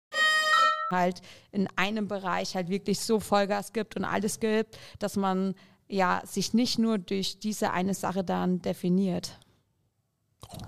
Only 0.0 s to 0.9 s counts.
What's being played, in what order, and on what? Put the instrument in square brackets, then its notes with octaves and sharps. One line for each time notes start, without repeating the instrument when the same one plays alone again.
[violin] D#5
[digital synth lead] E6